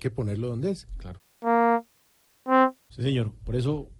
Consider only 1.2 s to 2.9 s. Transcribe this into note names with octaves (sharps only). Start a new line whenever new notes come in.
A#3
C4